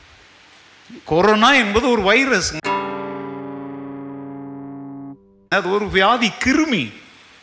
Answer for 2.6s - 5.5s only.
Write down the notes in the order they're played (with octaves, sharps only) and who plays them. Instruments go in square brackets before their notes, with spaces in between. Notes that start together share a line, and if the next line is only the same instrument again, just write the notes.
[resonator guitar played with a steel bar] G2 G3 [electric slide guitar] C#3 A4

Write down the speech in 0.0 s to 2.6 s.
கொரோனா என்பது ஒரு வைரஸ்ங்க.